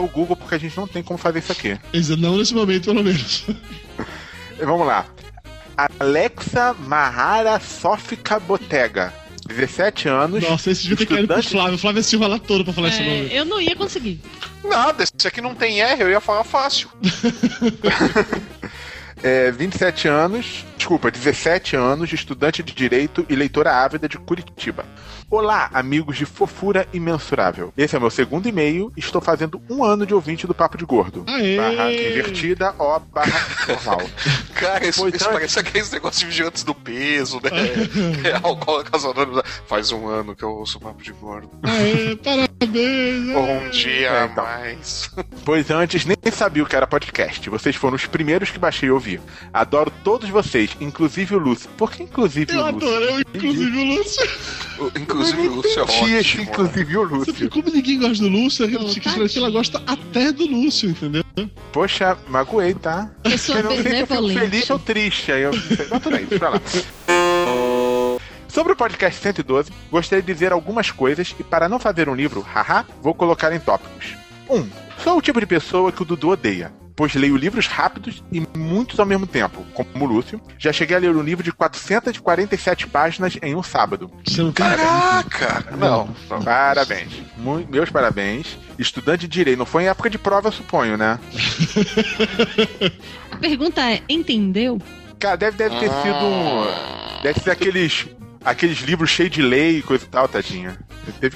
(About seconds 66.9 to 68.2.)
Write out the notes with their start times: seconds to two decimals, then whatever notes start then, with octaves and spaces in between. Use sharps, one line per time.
67.09 F3
67.46 B2